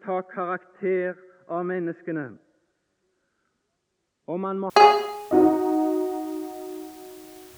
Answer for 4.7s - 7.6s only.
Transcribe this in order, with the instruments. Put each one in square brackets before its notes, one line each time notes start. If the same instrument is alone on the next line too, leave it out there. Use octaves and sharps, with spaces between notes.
[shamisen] G#4
[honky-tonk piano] D#4 F#4 D#5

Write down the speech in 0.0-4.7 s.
ta karakter av menneskene. Om man må